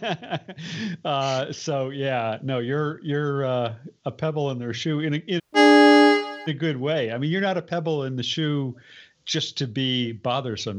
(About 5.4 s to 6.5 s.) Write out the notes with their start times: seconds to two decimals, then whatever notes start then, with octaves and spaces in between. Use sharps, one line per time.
5.56 D4 G#4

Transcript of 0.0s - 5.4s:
uh, so yeah, no, you're you're uh, a pebble in their shoe in a, in